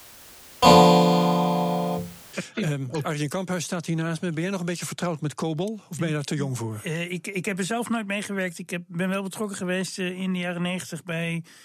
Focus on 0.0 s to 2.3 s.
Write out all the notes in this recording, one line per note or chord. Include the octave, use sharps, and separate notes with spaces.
D3 F3 B3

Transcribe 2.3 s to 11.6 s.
um, Arjen Kamphuis staat hier naast me. Ben jij nog een beetje vertrouwd met COBOL? Of ben je daar te jong voor? ik, ik heb er zelf nooit meegewerkt. Ik heb, ben wel betrokken geweest in de jaren negentig bij